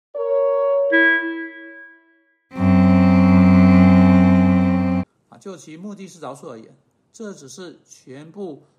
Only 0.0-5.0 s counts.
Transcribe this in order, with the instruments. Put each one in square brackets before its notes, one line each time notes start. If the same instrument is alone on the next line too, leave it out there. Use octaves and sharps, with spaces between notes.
[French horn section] A#4 C#5
[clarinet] E4
[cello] F#2 C4